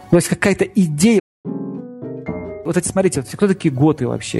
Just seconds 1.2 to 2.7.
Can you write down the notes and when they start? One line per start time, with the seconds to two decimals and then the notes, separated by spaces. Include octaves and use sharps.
1.45 C#3 F3 G3 A3 C4 C#4
1.77 B3
2.02 C3 D#3 A4 A#4
2.26 B1 F2 C7
2.45 G4 G#4 D#5